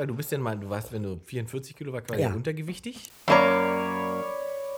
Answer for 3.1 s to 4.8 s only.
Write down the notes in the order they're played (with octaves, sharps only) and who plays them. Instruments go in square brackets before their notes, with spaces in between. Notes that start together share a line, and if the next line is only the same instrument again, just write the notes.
[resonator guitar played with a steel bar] F#2 A#3 A#5 [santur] C#5 D5 B5